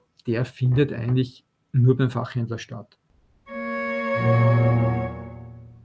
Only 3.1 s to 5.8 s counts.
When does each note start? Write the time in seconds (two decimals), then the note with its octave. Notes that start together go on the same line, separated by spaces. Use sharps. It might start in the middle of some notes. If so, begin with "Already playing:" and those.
3.51 A#3 C#5
4.17 E2 A#2 F#3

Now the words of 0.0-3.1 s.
der findet eigentlich nur beim Fachhändler statt.